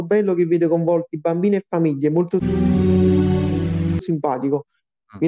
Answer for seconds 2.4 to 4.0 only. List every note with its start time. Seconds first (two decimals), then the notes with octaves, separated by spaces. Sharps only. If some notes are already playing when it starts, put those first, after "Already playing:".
Already playing: E2 B2 F#3 G4
2.64 F#2 D3 F#3 F#4
3.03 D4
3.42 F#2 E3